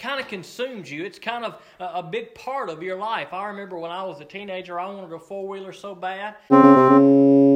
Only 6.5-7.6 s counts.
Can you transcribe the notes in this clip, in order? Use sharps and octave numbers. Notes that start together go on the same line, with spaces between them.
C#3 C4
C#3
C3
C#3